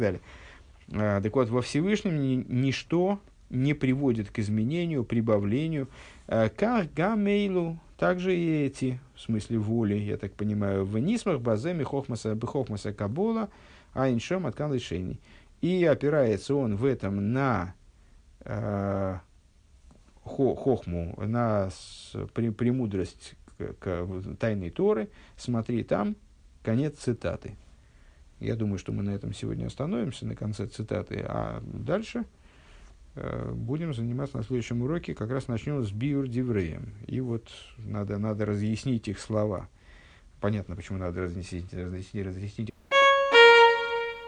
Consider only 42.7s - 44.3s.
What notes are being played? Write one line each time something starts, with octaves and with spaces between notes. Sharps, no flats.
C#5
A#4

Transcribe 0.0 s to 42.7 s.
далее. А, так вот, во Всевышнем ни, ничто не приводит к изменению, прибавлению. Э, как гамейлу, также и эти, в смысле воли, я так понимаю, в нисмах баземи хохмаса бхохмаса кабола, а иншом откан лишений. И опирается он в этом на э, хохму, на с, при, премудрость к, к тайной Торы. Смотри там, конец цитаты. Я думаю, что мы на этом сегодня остановимся, на конце цитаты, а дальше– будем заниматься на следующем уроке, как раз начнем с биур дивреем. И вот надо, надо разъяснить их слова. Понятно, почему надо разъяснить, разъяснить, разъяснить